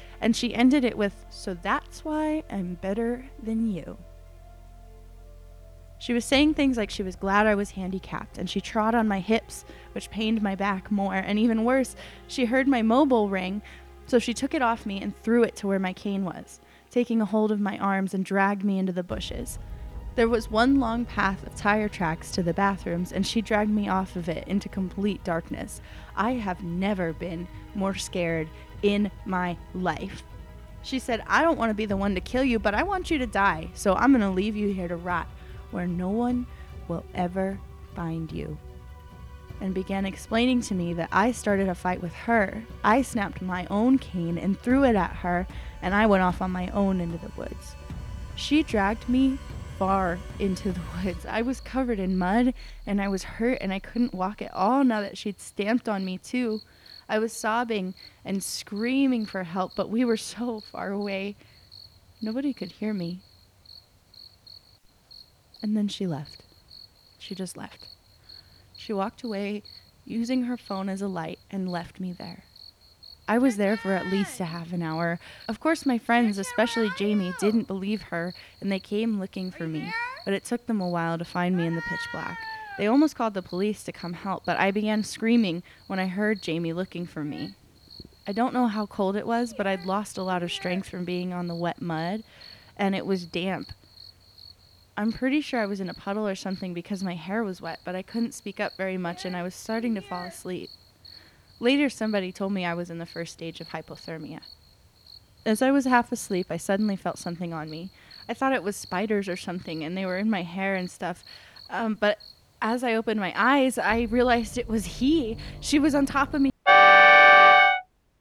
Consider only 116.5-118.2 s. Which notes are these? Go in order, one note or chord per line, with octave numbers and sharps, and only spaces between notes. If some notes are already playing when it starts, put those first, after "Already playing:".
D5 F#5 G5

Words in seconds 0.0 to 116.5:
and she ended it with so that's why I'm better than you. She was saying things like she was glad I was handicapped, and she trod on my hips, which pained my back more. And even worse, she heard my mobile ring, so she took it off me and threw it to where my cane was, taking a hold of my arms and dragged me into the bushes. There was one long path of tire tracks to the bathrooms, and she dragged me off of it into complete darkness. I have never been more scared in my life. She said, I don't want to be the one to kill you, but I want you to die, so I'm going to leave you here to rot where no one will ever find you. And began explaining to me that I started a fight with her. I snapped my own cane and threw it at her, and I went off on my own into the woods. She dragged me far into the woods. I was covered in mud and I was hurt and I couldn't walk at all now that she'd stamped on me, too. I was sobbing and screaming for help, but we were so far away. Nobody could hear me. And then she left. She just left. She walked away using her phone as a light and left me there. I was there for at least a half an hour. Of course, my friends, especially Jamie, didn't believe her and they came looking for me, but it took them a while to find me in the pitch black. They almost called the police to come help, but I began screaming when I heard Jamie looking for me. I don't know how cold it was, but I'd lost a lot of strength from being on the wet mud, and it was damp. I'm pretty sure I was in a puddle or something because my hair was wet, but I couldn't speak up very much and I was starting to fall asleep. Later, somebody told me I was in the first stage of hypothermia. As I was half asleep, I suddenly felt something on me. I thought it was spiders or something, and they were in my hair and stuff. Um, but as I opened my eyes, I realized it was he. She was on top of me.